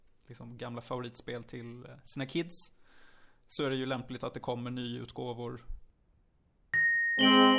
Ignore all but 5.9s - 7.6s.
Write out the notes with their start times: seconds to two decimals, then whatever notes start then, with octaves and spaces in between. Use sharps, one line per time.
6.74 A#6
7.19 G#3 C4 D7 F#7 G7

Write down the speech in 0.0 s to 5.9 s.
liksom, gamla favoritspel till eh, sina kids. Så är det ju lämpligt att det kommer nyutgåvor